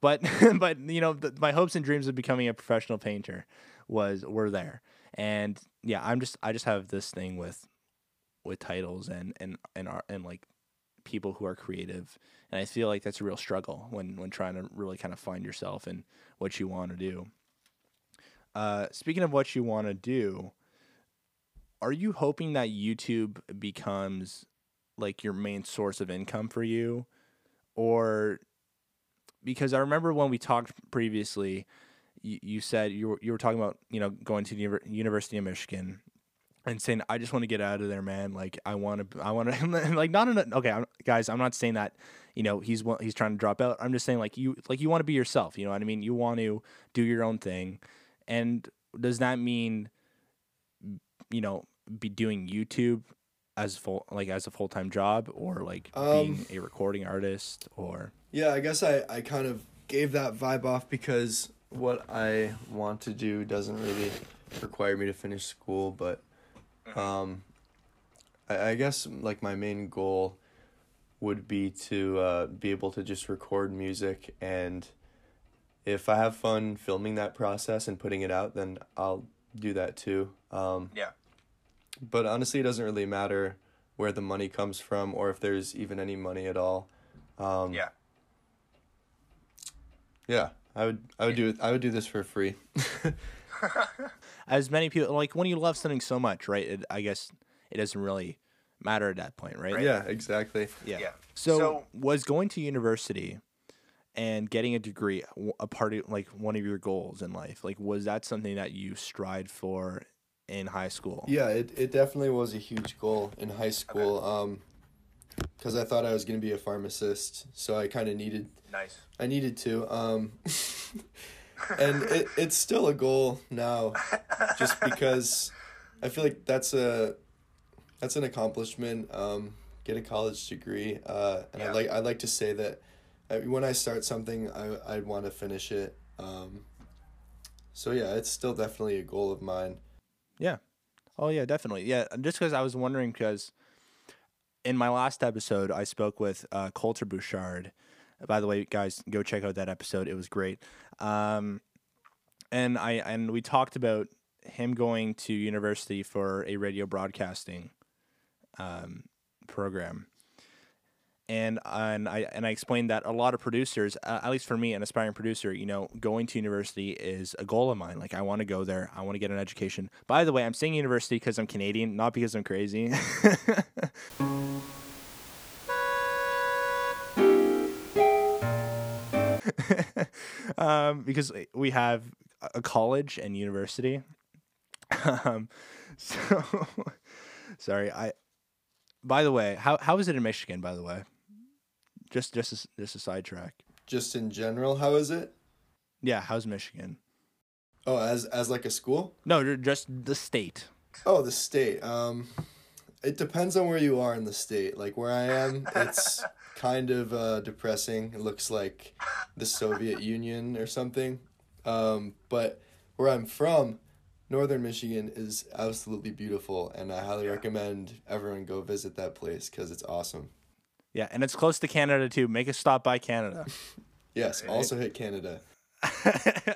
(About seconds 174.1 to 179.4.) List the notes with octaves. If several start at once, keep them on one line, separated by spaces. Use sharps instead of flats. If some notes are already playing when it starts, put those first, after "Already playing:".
C#3
B4 C#5
B3 C#4 D#4 F4 G4 A4
G#4 E5 F5 G5
A#2
G#2 A3 C4 D4 D5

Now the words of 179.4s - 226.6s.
um, because we have a college and university. um, so sorry, I. By the way, how how is it in Michigan? By the way, just just a, just a sidetrack. Just in general, how is it? Yeah, how's Michigan? Oh, as as like a school? No, just the state. Oh, the state. Um, it depends on where you are in the state. Like where I am, it's kind of uh, depressing. It looks like the Soviet Union or something. Um, but where I'm from, northern Michigan is absolutely beautiful, and I highly recommend everyone go visit that place because it's awesome. Yeah, and it's close to Canada too. Make a stop by Canada. Yes, also hit Canada.